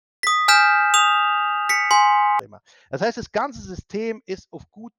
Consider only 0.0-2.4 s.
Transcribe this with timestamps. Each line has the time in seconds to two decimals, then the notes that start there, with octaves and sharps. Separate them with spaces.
0.23 D#6 B6
0.48 G#5 F6 G6 B6 E7
0.94 D#6 F7
1.69 B6 C#7
1.91 G#5 C6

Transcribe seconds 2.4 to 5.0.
immer. Das heißt, das ganze System ist auf gut